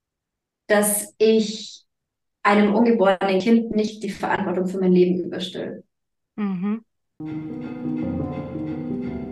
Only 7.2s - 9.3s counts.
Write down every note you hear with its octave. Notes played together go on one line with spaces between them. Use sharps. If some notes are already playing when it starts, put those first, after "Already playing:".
Already playing: D#3
D#3
B3
B3
D#3
F2
D3
D3
D#3
B3
G3
D2